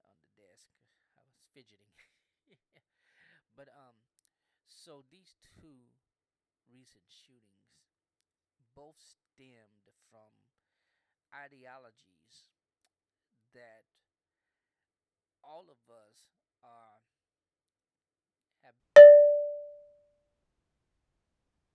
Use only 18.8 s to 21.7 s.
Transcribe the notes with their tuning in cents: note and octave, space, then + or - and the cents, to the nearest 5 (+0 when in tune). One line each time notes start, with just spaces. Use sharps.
D5 -5